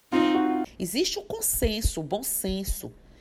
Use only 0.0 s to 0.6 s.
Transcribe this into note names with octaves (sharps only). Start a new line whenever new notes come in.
C4 D#4 F4
F#4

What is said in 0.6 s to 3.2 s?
existe um consenso, um bom senso.